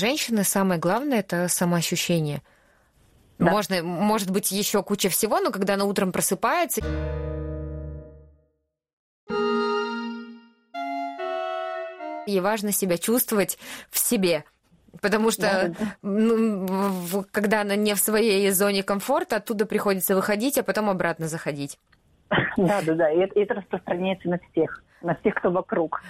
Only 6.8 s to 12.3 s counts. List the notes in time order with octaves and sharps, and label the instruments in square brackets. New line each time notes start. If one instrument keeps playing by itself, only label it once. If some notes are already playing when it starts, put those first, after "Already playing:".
[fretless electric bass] D2 [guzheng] B2 D#3 D4
[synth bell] A#3 [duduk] G#4 [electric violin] A#5 F6
[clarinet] C#4 [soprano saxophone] F5
[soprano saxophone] F#4 [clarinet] E5
[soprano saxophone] D#4 [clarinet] F5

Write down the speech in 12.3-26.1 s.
ей важно себя чувствовать в себе. Потому что да, да. Ну, когда она не в своей зоне комфорта, оттуда приходится выходить, а потом обратно заходить. Да, да, да. И это, это распространяется на всех на всех, кто вокруг.